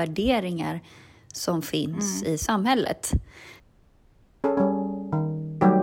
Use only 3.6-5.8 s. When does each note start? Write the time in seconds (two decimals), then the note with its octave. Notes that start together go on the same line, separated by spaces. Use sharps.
4.44 C#4 G#4 A4
4.57 G3 C#4
5.13 D#3
5.61 F#3 G3 A3 D#4 F#4 G4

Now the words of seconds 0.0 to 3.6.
värderingar som finns i samhället.